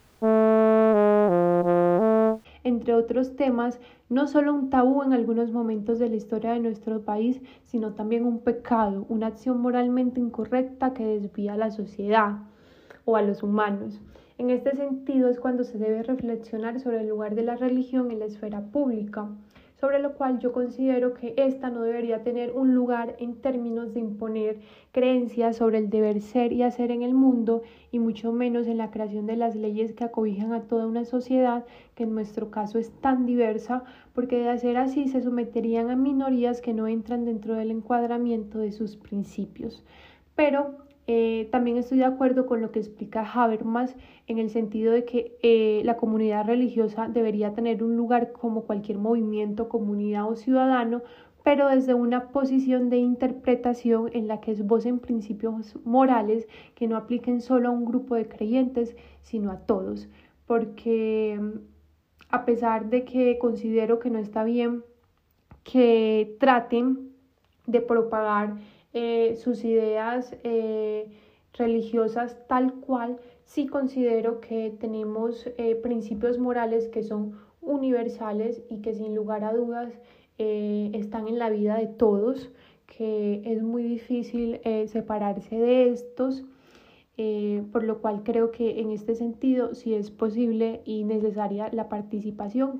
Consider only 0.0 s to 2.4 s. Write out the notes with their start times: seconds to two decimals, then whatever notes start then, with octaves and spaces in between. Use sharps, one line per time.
0.24 A3
0.94 G#3
1.29 F3
1.64 F3
1.99 A3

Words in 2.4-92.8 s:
entre otros temas, no solo un tabú en algunos momentos de la historia de nuestro país, sino también un pecado, una acción moralmente incorrecta que desvía a la sociedad o a los humanos. En este sentido es cuando se debe reflexionar sobre el lugar de la religión en la esfera pública, sobre lo cual yo considero que ésta no debería tener un lugar en términos de imponer creencias sobre el deber ser y hacer en el mundo y mucho menos en la creación de las leyes que acobijan a toda una sociedad que en nuestro caso es tan diversa, porque de hacer así se someterían a minorías que no entran dentro del encuadramiento de sus principios. Pero eh, también estoy de acuerdo con lo que explica Habermas en el sentido de que eh, la comunidad religiosa debería tener un lugar como cualquier movimiento, comunidad o ciudadano, pero desde una posición de interpretación en la que esbocen principios morales que no apliquen solo a un grupo de creyentes, sino a todos. Porque a pesar de que considero que no está bien que traten de propagar eh, sus ideas eh, religiosas tal cual, sí considero que tenemos eh, principios morales que son universales y que sin lugar a dudas están en la vida de todos, que es muy difícil separarse de estos. por lo cual creo que en este sentido sí es posible y necesaria la participación